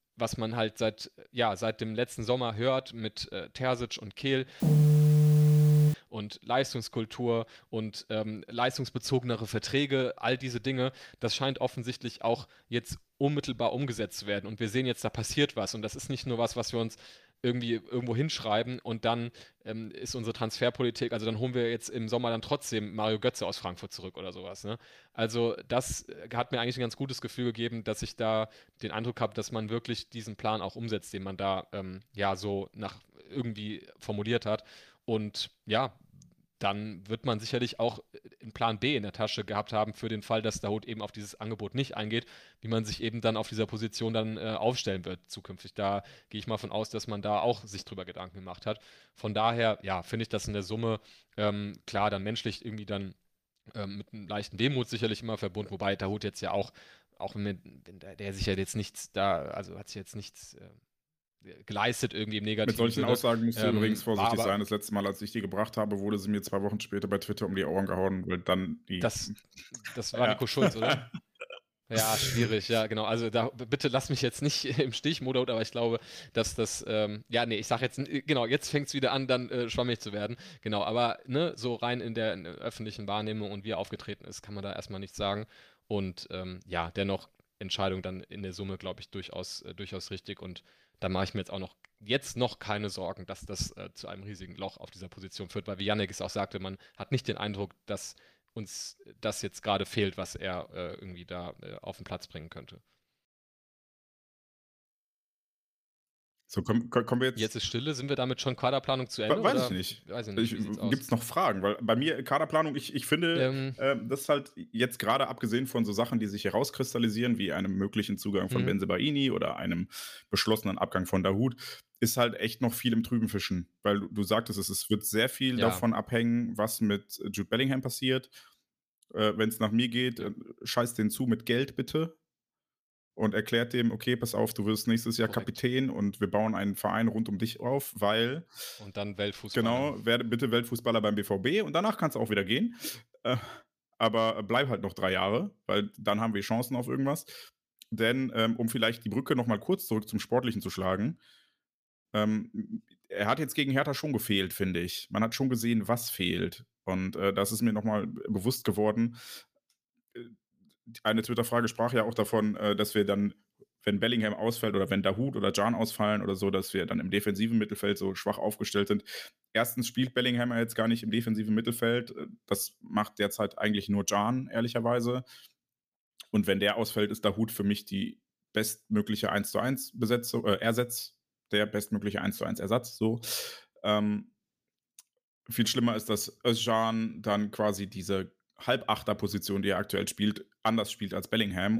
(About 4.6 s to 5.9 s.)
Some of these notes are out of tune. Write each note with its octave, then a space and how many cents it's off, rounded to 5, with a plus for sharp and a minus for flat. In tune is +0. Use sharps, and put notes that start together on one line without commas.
D3 +35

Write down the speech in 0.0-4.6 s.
was man halt seit, ja, seit dem letzten Sommer hört mit äh, Terzic und Kehl